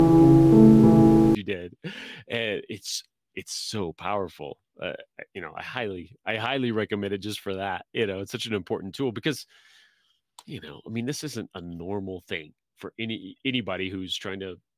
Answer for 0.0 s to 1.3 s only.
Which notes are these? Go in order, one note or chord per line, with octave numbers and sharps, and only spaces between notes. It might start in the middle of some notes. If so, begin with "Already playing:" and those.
Already playing: C#3 E3
C#3
A3
E3